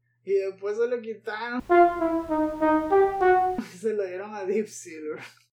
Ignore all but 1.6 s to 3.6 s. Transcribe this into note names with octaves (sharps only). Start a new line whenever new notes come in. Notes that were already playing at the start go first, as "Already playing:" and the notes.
F4
E4
D#4
D#4
G4
F#4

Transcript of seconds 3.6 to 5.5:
y se lo dieron a Deep Silver.